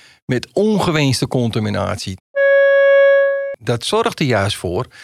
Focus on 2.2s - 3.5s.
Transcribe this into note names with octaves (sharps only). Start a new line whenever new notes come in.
C#5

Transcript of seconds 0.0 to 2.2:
met ongewenste contaminatie.